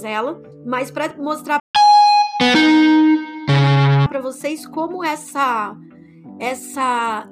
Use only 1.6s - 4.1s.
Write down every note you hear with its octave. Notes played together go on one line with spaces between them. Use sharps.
G#5
B3
D#4
C#3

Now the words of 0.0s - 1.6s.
ela, mas para mostrar